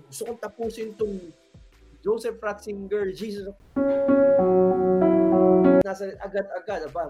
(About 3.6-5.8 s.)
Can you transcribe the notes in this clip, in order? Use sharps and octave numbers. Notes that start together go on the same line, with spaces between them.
C#4
C#4
F#3
F#3
E4
F#3
C#4